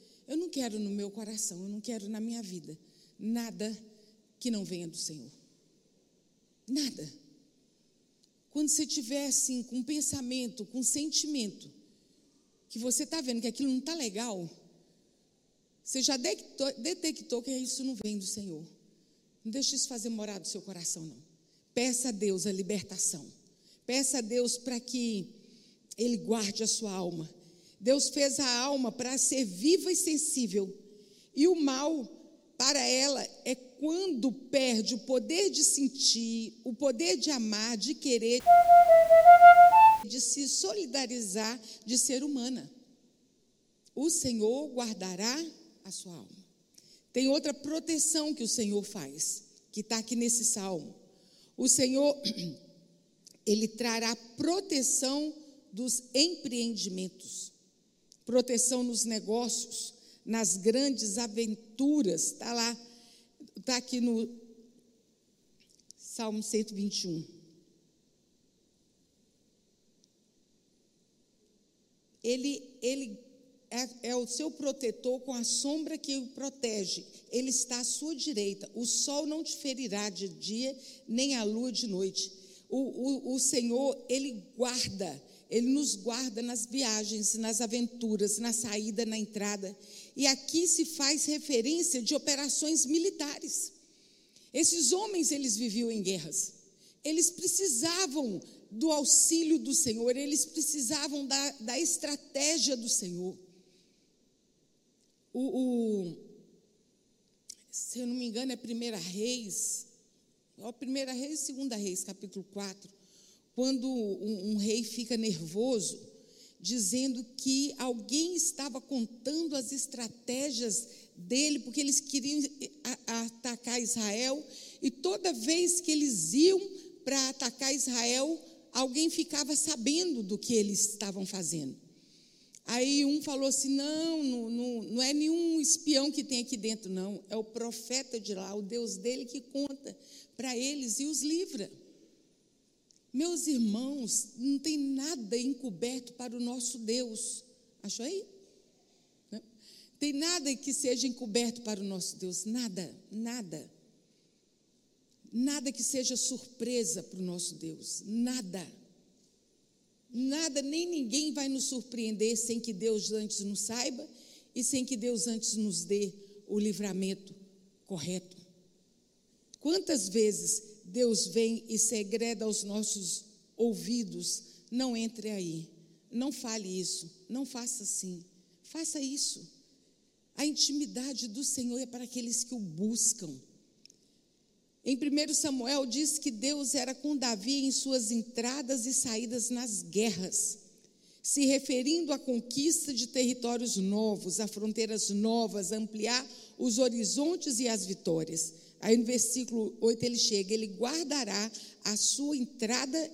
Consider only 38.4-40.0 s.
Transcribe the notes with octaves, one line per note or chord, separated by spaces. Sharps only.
F5
F5
E5
E5
F5
F5
F5
A5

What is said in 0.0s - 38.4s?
eu não quero no meu coração, eu não quero na minha vida nada que não venha do Senhor. Nada. Quando você estiver assim, com pensamento, com sentimento, que você está vendo que aquilo não está legal, você já detectou, detectou que isso não vem do Senhor. Não deixe isso fazer morar do seu coração, não. Peça a Deus a libertação. Peça a Deus para que Ele guarde a sua alma. Deus fez a alma para ser viva e sensível. E o mal para ela é quando perde o poder de sentir, o poder de amar, de querer,